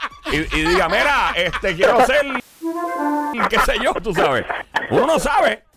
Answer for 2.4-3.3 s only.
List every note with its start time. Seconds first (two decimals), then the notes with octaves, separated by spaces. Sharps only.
2.62 E4
2.74 F4
2.85 C5
2.97 D4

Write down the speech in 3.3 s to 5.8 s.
qué sé yo, tú sabes. Uno no sabe.